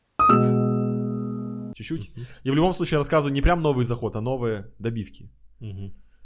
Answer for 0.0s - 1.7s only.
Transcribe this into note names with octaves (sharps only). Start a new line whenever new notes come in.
D#6
B2 G#3 E6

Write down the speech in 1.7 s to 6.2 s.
чуть-чуть. Мгм. И в любом случае рассказываю не прям новый заход, а новые добивки. Мгм.